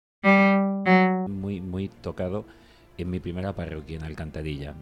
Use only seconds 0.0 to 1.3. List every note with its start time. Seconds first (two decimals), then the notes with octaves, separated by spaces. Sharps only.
0.24 G3
0.86 F#3